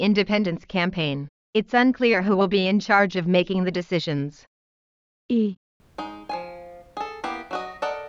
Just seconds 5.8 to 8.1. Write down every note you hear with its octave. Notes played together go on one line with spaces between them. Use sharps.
G#3 D#4
F3 F4 G#5
G#4 A4
A#3 B3 E4 G4
F#3 F#4 D#5
A4 A#4 D5 D#5 F#5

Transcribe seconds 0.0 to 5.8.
independence campaign, it's unclear who will be in charge of making the decisions. Y,